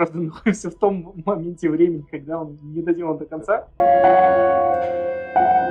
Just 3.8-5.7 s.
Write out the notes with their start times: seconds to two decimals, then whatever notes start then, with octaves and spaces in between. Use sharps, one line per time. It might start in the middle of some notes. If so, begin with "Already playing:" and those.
Already playing: C#5 F5
4.04 F#5
4.70 C5
5.36 F#5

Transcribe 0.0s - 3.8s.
правда, находимся в том моменте времени, когда он не доделан до конца.